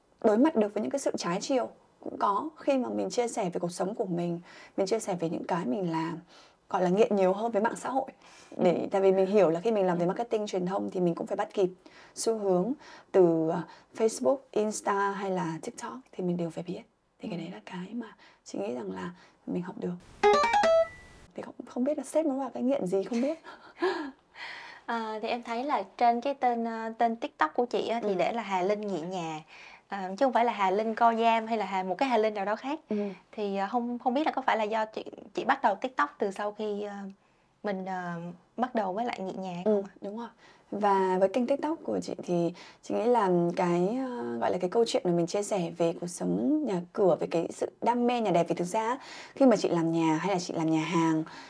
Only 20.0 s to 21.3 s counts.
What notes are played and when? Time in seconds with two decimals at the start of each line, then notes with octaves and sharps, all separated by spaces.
20.23 G#4
20.33 D5
20.43 A#4
20.53 G#5
20.63 E5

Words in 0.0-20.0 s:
đối mặt được với những cái sự trái chiều cũng có khi mà mình chia sẻ về cuộc sống của mình mình chia sẻ về những cái mình làm gọi là nghiện nhiều hơn với mạng xã hội. Để tại vì mình hiểu là khi mình làm về marketing truyền thông thì mình cũng phải bắt kịp xu hướng từ à, Facebook, Insta hay là TikTok thì mình đều phải biết. Thì cái đấy là cái mà chị nghĩ rằng là mình học được.